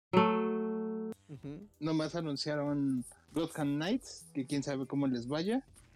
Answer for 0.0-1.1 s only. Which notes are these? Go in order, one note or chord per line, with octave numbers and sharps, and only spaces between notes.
F#3 A3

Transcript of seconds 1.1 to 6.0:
Ujú. Nomás anunciaron Gotham Knights, que quién sabe cómo les vaya.